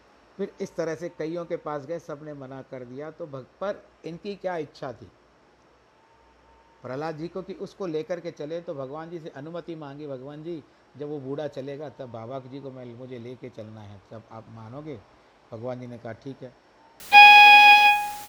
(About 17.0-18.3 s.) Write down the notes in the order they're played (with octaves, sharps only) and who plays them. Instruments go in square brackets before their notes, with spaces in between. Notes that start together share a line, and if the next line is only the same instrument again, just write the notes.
[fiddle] G#5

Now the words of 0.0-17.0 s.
फिर इस तरह से कईयों के पास गए सबने मना कर दिया। तो भक्त पर इनकी क्या इच्छा थी? प्रहलाद जी को कि उसको लेकर के चले तो भगवान जी से अनुमति मांगी। भगवान जी, जब वो बूढ़ा चलेगा, तब बाबा जी को मैं, मुझे लेके चलना है। तब आप मानोगे? भगवान जी ने कहा, ठीक है।